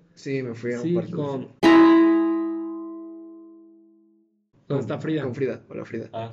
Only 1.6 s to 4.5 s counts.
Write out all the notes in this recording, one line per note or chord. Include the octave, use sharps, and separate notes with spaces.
G#3 E4 A#5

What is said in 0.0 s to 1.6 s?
Sí, me fui a un Sí, parte de- con-